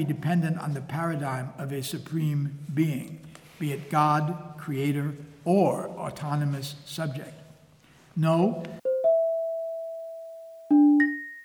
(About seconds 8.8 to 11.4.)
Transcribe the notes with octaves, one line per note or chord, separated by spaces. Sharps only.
C5
E5
D4
A#6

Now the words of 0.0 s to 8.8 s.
dependent on the paradigm of a supreme being, be it God, creator, or autonomous subject. No,